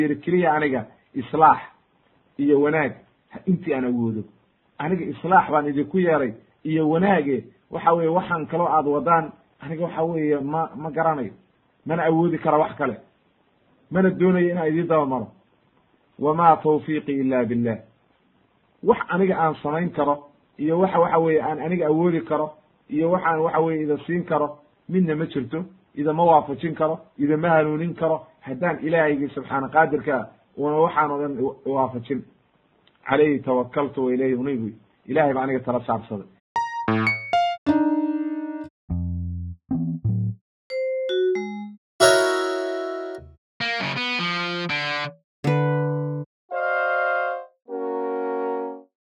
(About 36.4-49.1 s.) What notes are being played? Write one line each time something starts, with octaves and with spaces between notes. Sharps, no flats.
A#5
A2
C#7
F5
D4 D#4
F2
E3 B3 C4
A2 F#3
C5
F#4
G#3
E4 F#4 A#4 C#5 D#5
A#3
F#2 C#3
B3
F3
D3 D4
D3 B4
F#4 C5 D5 D#5 F5
A#3 C#4 F#4 A#4